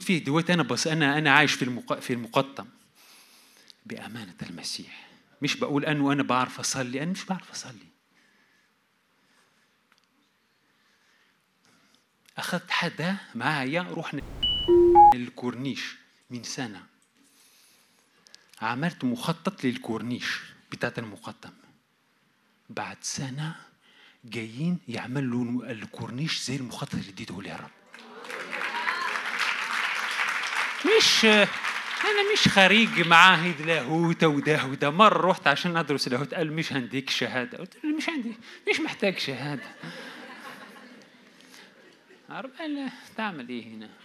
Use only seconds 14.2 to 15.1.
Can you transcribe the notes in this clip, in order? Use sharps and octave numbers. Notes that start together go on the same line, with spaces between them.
F#7
F4
G#5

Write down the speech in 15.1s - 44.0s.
للكورنيش من سنة. عملت مخطط للكورنيش بتاعت المقطم. بعد سنة جايين يعملوا الكورنيش زي المخطط اللي اديته يا رب. مش أنا مش خريج معاهد لاهوت وده وده مرة رحت عشان أدرس لاهوت قال مش هنديك شهادة. قلت له مش عندي. مش محتاج شهادة. عرب قال تعمل إيه هنا؟